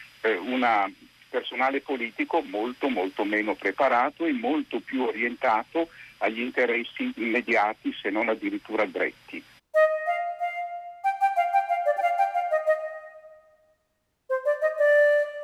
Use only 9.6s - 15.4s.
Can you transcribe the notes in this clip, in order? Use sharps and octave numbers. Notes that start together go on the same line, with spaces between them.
D#5
F5
F5
G5
G5
F5
G5
F5
D5
G5
F5
G5
F5
D#5
D#5
C5
D5
D#5
D5